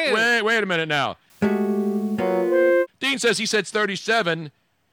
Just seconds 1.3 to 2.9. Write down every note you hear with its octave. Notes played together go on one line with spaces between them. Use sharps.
G#3 A3 F#4 G4
F#3 A#3 B3 F4
C5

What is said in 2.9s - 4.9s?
Dean says he said 37,